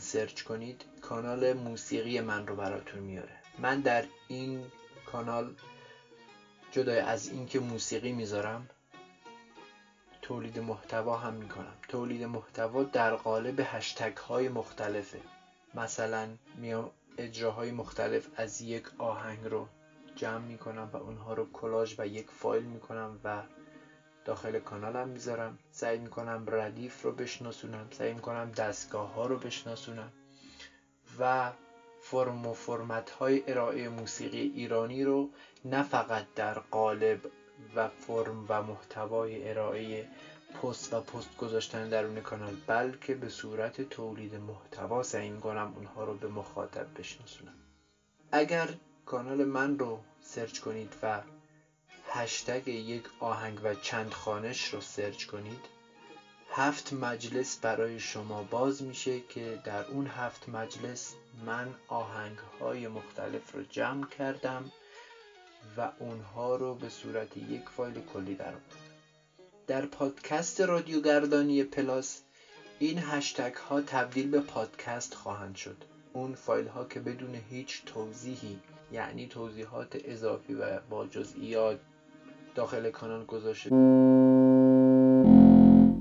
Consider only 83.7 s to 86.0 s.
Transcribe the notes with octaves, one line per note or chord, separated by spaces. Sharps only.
C3
F1